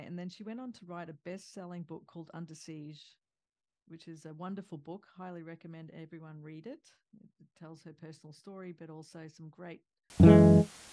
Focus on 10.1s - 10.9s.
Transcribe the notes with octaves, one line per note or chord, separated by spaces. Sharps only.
F#2 E3 G#3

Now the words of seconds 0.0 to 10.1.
And then she went on to write a best selling book called Under Siege, which is a wonderful book. Highly recommend everyone read it. It tells her personal story, but also some great